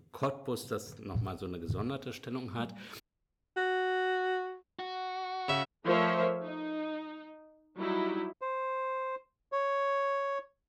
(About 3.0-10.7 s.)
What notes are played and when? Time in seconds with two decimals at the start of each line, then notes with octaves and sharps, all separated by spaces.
3.57 F#4
4.79 F#4
5.49 C#3 E5
5.84 F3 A3 A#4 C5 C#5 E5
6.43 D#4
7.76 F#3 G3 D#4 E4
8.42 C5
9.52 C#5